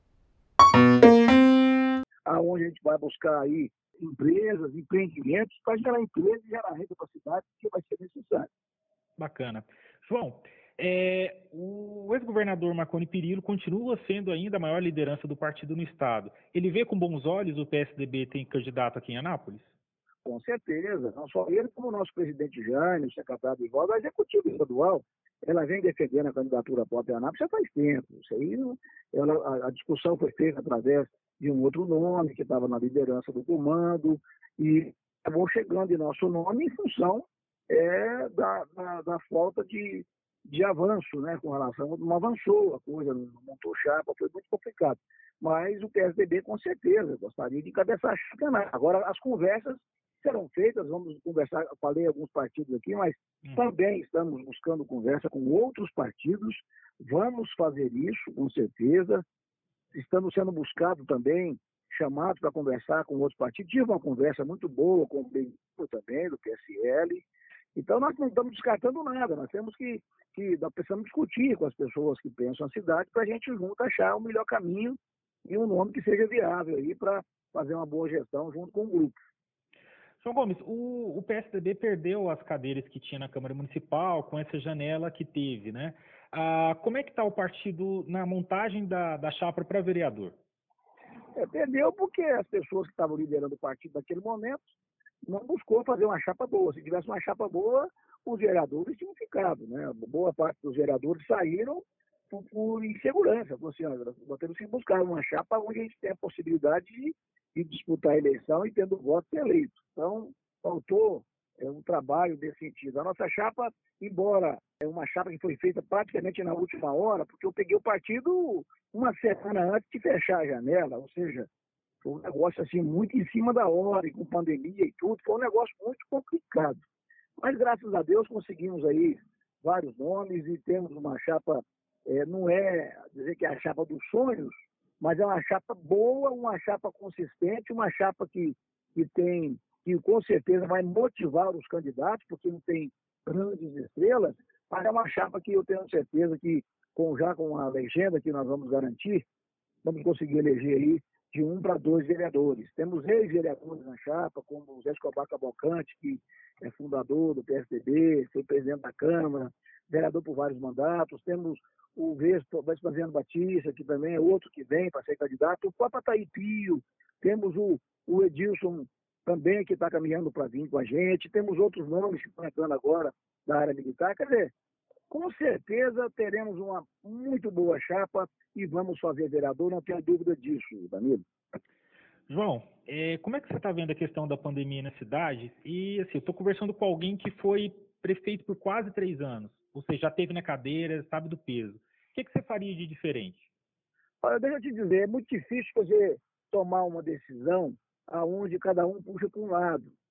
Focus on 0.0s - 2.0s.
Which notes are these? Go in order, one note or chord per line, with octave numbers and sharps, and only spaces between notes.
C#6
B2
A#3
C4